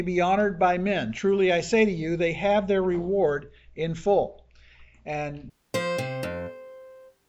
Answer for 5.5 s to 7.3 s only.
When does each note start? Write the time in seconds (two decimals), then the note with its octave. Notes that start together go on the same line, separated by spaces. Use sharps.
5.74 F3 C5
5.98 C3
6.23 F2